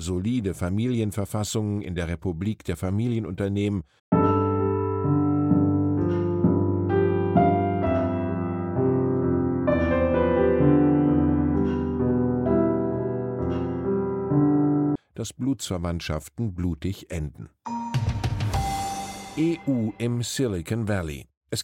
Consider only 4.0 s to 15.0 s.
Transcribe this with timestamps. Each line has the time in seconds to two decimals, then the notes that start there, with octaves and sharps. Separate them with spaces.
4.12 G2 A4
4.59 G3
5.04 D3
5.51 G2
5.97 F3
6.44 G2
6.89 F3 G4
7.35 G2 F5
7.82 F2 E5
8.29 F3
8.76 C3
9.22 F2
9.67 E2 D5
9.91 C5
10.13 F3 B4
10.36 G4
10.60 D3
11.07 E2
11.53 G3
11.99 B2
12.46 G3 E4
12.92 B2
13.39 F2
13.84 G3
14.30 D3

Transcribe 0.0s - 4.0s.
solide Familienverfassungen in der Republik der Familienunternehmen